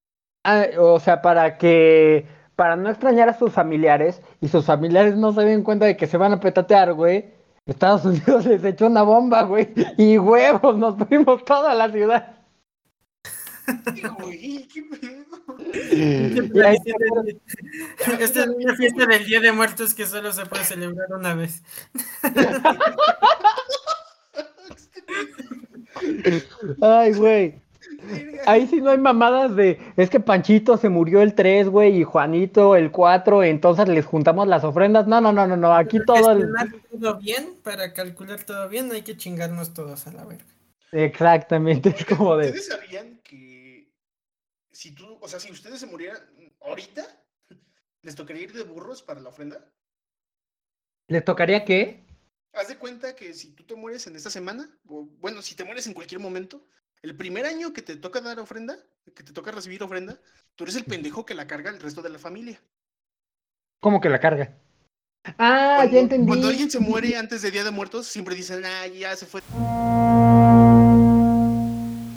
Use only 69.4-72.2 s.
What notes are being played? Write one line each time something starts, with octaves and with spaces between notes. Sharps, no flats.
A#1 A#3